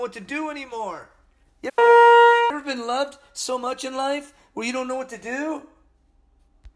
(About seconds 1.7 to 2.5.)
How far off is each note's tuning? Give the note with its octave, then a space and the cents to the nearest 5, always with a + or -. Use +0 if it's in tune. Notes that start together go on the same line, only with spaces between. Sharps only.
A#4 +20